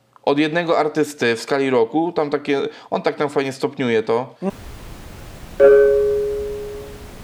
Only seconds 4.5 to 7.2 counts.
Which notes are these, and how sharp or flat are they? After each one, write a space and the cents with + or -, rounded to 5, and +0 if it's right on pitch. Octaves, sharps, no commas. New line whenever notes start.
G#4 +0 C#5 +0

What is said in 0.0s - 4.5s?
od jednego artysty w skali roku. Tam takie, on tak tam fajnie stopniuje to.